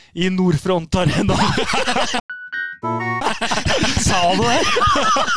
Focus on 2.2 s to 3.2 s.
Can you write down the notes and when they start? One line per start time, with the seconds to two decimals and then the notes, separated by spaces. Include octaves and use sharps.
2.30 F#6
2.53 F#6 G6 A#6
2.83 A#2 E4 A4
2.99 F#4 A#5 C#6